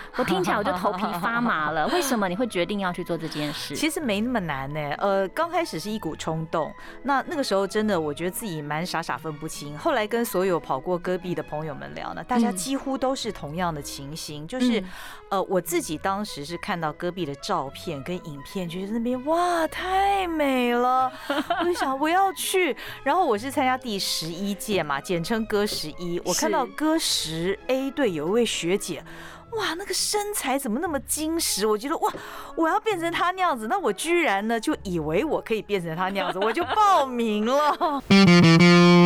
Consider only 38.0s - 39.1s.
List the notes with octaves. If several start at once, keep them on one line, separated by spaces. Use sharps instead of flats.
G3
F3
E3
F3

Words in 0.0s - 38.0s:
我听起来我就头皮发麻了。为什么你会决定要去做这件事？其实没那么难呢。呃，刚开始是一股冲动，那那个时候真的我觉得自己蛮傻傻分不清。后来跟所有跑过戈壁的朋友们聊呢，大家几乎都是同样的情形，就是呃我自己当时是看到戈壁的照片跟影片，觉得那边哇太美了，我就想我要去。然后我是参加第十一届嘛，简称戈十一，我看到戈。十 A 队有一位学姐。哇，那个身材怎么那么精实？我觉得哇，我要变成他那样子，那我居然呢就以为我可以变成他那样子，我就报名了。